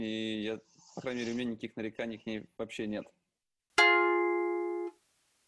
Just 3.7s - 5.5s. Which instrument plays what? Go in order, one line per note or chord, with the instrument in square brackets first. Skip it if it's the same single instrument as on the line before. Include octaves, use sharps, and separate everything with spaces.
[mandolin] F4 G#4